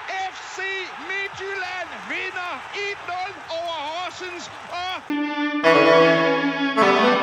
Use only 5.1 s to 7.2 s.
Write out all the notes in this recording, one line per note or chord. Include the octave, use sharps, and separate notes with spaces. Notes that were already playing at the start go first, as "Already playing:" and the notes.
Already playing: D4
E3 C#4
D3
E3
A3
G3 B3
A3
B3
G3